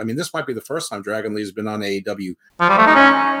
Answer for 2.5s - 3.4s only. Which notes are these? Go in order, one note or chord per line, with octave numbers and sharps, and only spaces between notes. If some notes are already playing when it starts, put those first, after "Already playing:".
F3
G3
A3
D#4
C#4